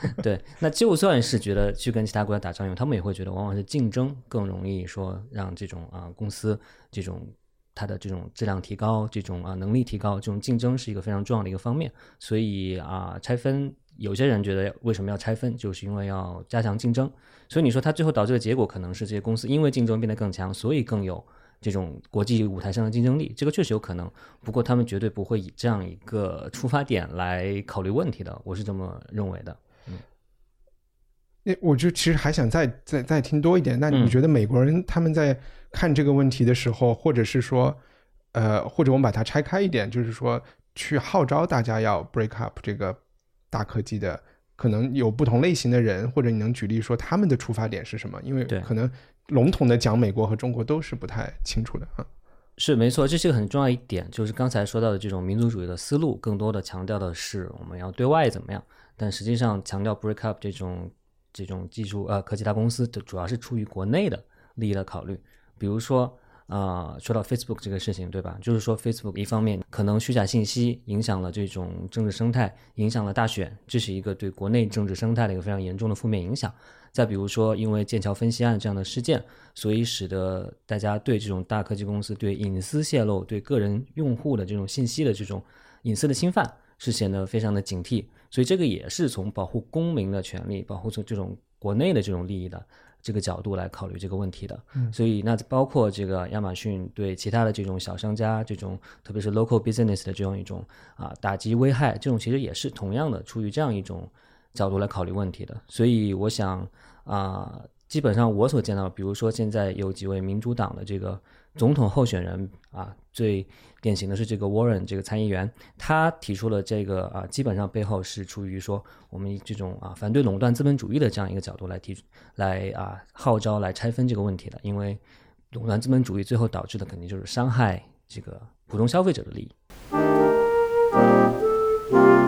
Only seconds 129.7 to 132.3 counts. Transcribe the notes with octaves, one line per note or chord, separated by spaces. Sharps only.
D#3 A3 D4 G4
A#4
A#2 G3 C4 D#4 G4
A4
C3 G3 A#3 F4 G4